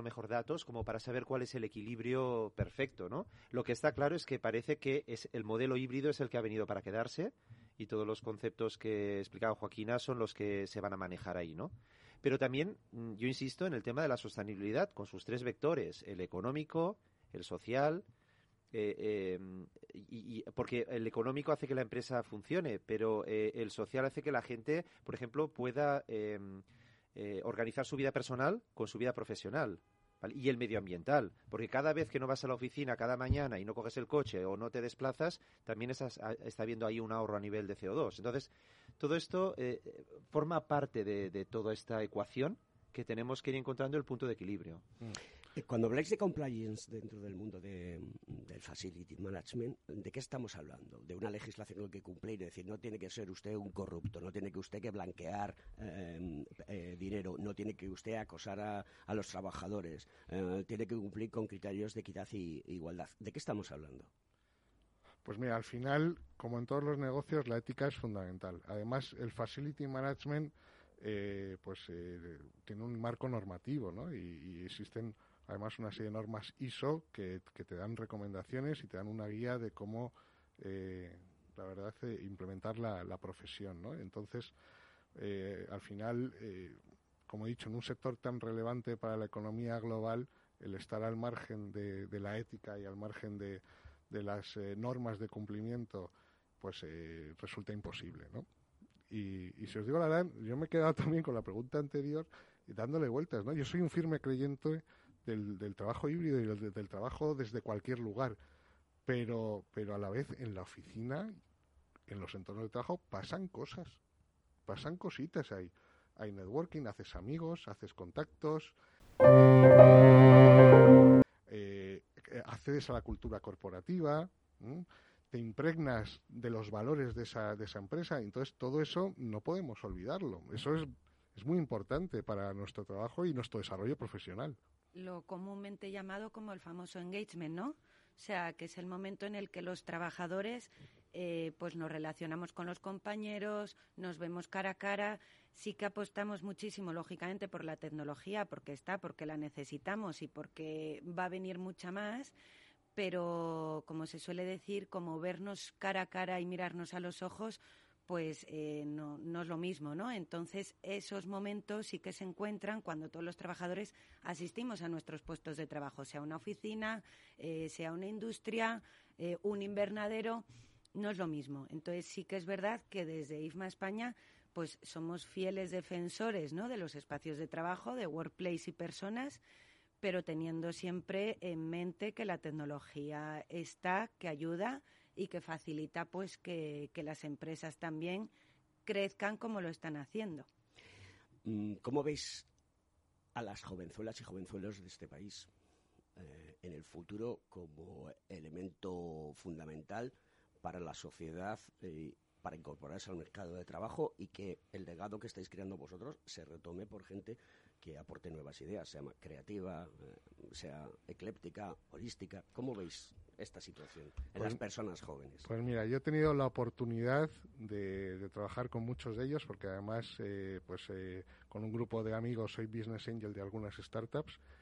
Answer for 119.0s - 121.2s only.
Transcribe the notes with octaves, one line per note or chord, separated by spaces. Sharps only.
C5
C3 D5
C5
D5
C3 D#5
D5
D5
C5
A#4
C4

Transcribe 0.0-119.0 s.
mejor datos como para saber cuál es el equilibrio perfecto, ¿no? Lo que está claro es que parece que es el modelo híbrido es el que ha venido para quedarse y todos los conceptos que explicaba Joaquina son los que se van a manejar ahí, ¿no? Pero también mm, yo insisto en el tema de la sostenibilidad con sus tres vectores, el económico, el social, eh, eh, y, porque el económico hace que la empresa funcione, pero eh, el social hace que la gente, por ejemplo, pueda organizar su vida personal con su vida profesional y el medioambiental, porque cada vez que no vas a la oficina cada mañana y no coges el coche o no te desplazas, también estás, está habiendo ahí un ahorro a nivel de CO2. Entonces, todo esto eh, forma parte de, toda esta ecuación que tenemos que ir encontrando el punto de equilibrio. Mm. Eh, cuando habláis de compliance dentro del mundo del facility management, ¿de qué estamos hablando? De una legislación que cumplir, es decir, no tiene que ser usted un corrupto, no tiene que usted que blanquear eh, eh, dinero, no tiene que usted acosar a, los trabajadores, tiene que cumplir con criterios de equidad y igualdad. ¿De qué estamos hablando? Pues mira, al final, como en todos los negocios, la ética es fundamental. Además, el facility management eh, pues eh, tiene un marco normativo, ¿no? Y, existen además una serie de normas ISO que, te dan recomendaciones y te dan una guía de cómo, eh, la verdad, implementar la, la, profesión, ¿no? Entonces, al final, como he dicho, en un sector tan relevante para la economía global, el estar al margen de, de la ética y al margen de, de las normas de cumplimiento, pues resulta imposible, ¿no? Y, si os digo la verdad, yo me he quedado también con la pregunta anterior y dándole vueltas, ¿no? Yo soy un firme creyente del, del trabajo híbrido y del, trabajo desde cualquier lugar, pero, pero a la vez en la oficina, en los entornos de trabajo, pasan cosas, pasan cositas ahí. Hay networking, haces amigos, haces contactos,